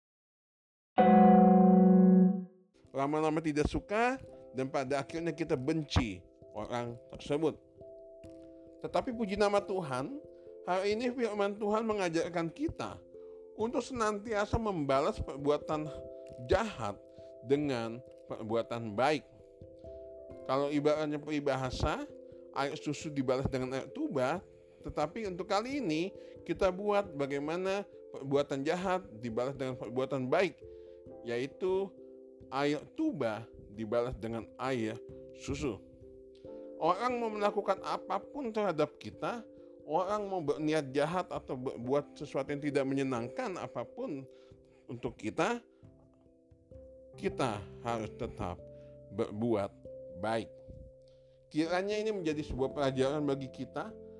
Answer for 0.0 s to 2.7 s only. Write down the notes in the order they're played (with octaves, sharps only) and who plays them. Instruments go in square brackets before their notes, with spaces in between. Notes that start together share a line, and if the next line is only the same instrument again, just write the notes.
[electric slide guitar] F#3 G#3 B4 C5 F#5